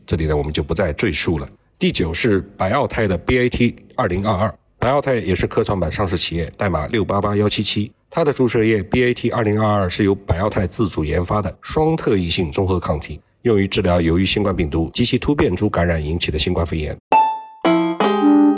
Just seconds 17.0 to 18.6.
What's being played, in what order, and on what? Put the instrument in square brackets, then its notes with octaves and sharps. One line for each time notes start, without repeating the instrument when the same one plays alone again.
[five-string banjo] A5
F3 E4
G#3 G4
[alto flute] D4